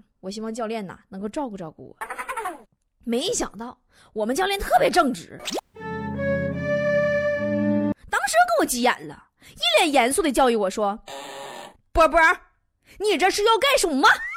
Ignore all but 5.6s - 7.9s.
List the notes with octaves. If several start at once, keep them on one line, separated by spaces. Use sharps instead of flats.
F2 C#3 G#3 A4
C#5
D5
A2 G#3 D4